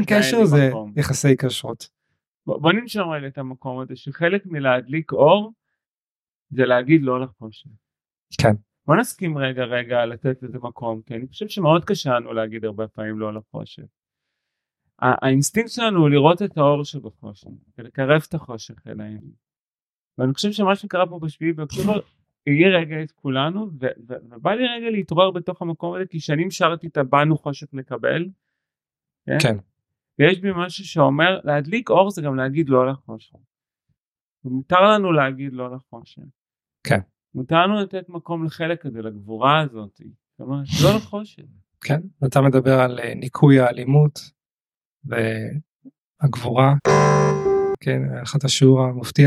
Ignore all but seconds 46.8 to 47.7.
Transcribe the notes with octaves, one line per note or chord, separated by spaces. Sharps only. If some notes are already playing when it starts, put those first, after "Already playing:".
D2 D3 G3 G4
G4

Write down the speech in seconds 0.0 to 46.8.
קשר זה מקום. יחסי כשרות. בוא, בוא ננשום את המקום הזה שחלק מלהדליק אור זה להגיד לא לחושך. כן. בוא נסכים רגע רגע לתת לזה מקום כי אני חושב שמאוד קשה לנו להגיד הרבה פעמים לא לחושך. האינסטינקט שלנו הוא לראות את האור שבחושך ולקרב את החושך אלינו. ואני חושב שמה שקרה פה בשביעי באוקטובר העיר רגע את כולנו ובא לי רגע להתעורר בתוך המקום הזה כי שנים שרתי את הבאנו חושך לקבל. כן. כן. ויש בי משהו שאומר להדליק אור זה גם להגיד לא לחושך. ומותר לנו להגיד לא לחושך. כן. מותר לנו לתת מקום לחלק הזה, לגבורה הזאת. זאת אומרת, לא לחושך. כן, אתה מדבר על אה, ניקוי האלימות והגבורה,